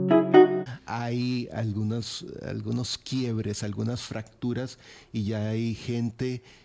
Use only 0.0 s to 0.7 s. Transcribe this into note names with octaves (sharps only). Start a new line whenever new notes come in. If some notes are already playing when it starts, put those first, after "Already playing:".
Already playing: C#3 F#3
E4 G#4
D#4 F#4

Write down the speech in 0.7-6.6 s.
hay algunos, algunos quiebres, algunas fracturas y ya hay gente